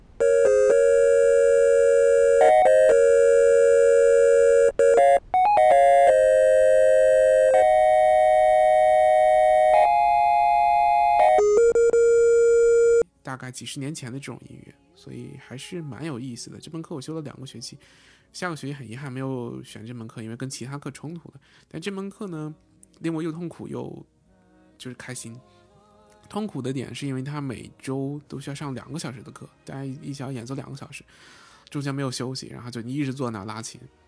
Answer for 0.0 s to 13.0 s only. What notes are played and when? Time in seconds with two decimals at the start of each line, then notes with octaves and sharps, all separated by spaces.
0.20 A#4 C#5
0.45 G#4 C5
0.70 A#4 C#5
2.41 D#5 F#5
2.65 C5 D#5
2.89 A#4 C#5
4.79 A#4 C#5
4.97 C#5 F5
5.34 F#5
5.45 G#5
5.57 D#5 F#5
5.70 C#5 F5
6.07 C5 D#5
7.54 D#5 F#5
9.73 F5 G#5
11.19 D#5 F#5
11.38 G#4
11.57 A#4
11.75 A#4
11.93 A#4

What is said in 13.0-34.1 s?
大概几十年前的这种音乐，所以还是蛮有意思的。这门课我修了两个学期，下个学期很遗憾没有选这门课，因为跟其他课冲突了。但这门课呢，令我又痛苦又就是开心。痛苦的点是因为他每周都需要上两个小时的课，大家一小演奏两个小时，中间没有休息，然后就你一直坐那拉琴，